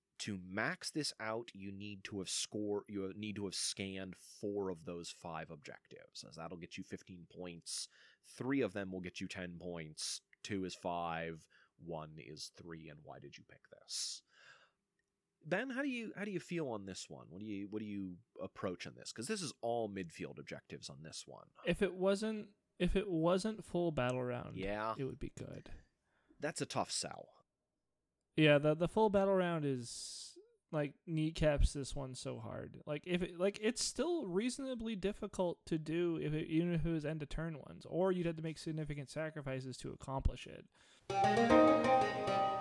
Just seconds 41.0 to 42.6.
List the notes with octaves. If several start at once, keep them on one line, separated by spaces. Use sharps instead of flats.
G3
G#3
A#3
C4 D#4
C#4
C4
G#3
G3